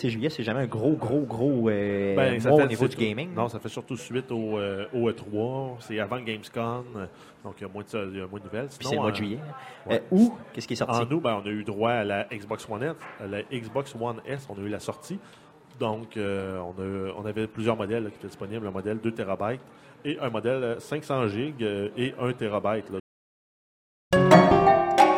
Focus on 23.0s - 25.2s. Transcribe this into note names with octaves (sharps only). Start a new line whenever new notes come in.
C#3 F#3 C#5
F3 A#3 D#4 C#6
F4 G4
E5 G5
G3 D#4 F#4 C#5 G5 G#5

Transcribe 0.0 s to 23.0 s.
Tu sais, juillet, c'est jamais un gros, gros, gros euh, Ben, mois au niveau du gaming. Non, ça fait surtout suite au, euh, au E3. C'est avant Gamescom. Euh, Donc, il y a moins de, ça- il y a moins de nouvelles. Sinon, c'est le mois euh, de juillet. ouais. Euh, où? Qu'est-ce qui est sorti? En nous, ben, on a eu droit à la Xbox One S. La Xbox One S, on a eu la sortie. Donc, euh, on, a- on avait plusieurs modèles là, qui étaient disponibles. Un modèle 2 TB et un modèle euh, 500 GB euh, et 1 TB.